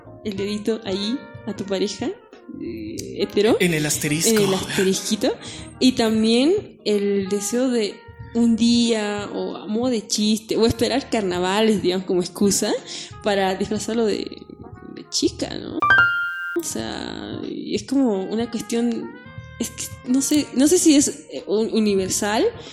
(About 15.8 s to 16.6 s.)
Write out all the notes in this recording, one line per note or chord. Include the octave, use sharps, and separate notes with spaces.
D6
G6
F6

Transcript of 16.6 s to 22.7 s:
O sea, es como una cuestión, es que no sé, no sé si es eh, un- universal,